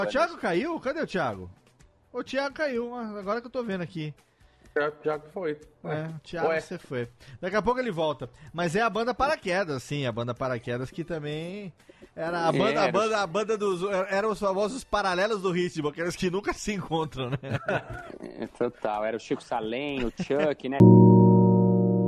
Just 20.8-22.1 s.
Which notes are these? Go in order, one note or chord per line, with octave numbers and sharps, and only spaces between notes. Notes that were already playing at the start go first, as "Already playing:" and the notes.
Already playing: A#2 F#3 D#4